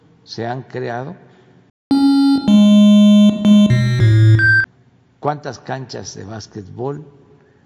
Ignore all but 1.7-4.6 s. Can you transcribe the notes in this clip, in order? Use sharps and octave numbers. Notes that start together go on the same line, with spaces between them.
C#4
G#3
G#3
B2
A2
G6